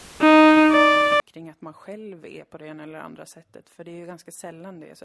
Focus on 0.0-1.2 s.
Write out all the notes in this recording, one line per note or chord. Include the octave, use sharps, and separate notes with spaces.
D#4
D5